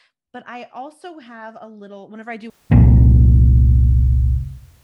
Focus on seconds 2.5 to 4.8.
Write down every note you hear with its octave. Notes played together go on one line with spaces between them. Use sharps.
F1 C2 A#2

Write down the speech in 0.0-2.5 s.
But I also have a little, whenever I do